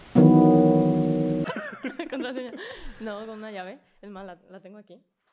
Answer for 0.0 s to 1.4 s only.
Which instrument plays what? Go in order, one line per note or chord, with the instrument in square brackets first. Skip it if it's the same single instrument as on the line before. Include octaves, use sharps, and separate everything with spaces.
[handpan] D#3 E3 F#3 B3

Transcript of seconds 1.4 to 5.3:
Contraseña. No, con una llave. Es más, la, la tengo aquí.